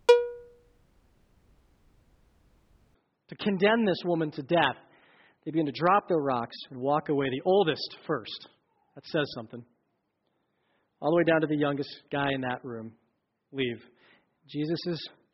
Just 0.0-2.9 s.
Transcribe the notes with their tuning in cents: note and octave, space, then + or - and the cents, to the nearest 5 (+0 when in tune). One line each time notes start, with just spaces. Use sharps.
B4 -45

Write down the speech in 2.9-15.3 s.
to condemn this woman to death, they began to drop their rocks and walk away, the oldest first. That says something. All the way down to the youngest guy in that room. Leave. Jesus is